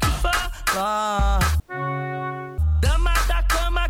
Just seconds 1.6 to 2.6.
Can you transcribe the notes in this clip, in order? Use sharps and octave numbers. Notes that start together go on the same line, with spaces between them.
C#3 F#4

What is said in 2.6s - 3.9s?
Dama da cama